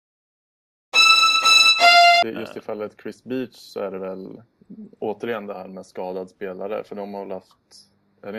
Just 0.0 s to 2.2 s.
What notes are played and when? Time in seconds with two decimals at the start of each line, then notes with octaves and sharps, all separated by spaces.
0.95 E6
1.44 E6
1.80 F5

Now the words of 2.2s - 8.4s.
i, just i eh. fallet Chris Beach så är det väl återigen det här med skadad spelare för de har väl haft, är det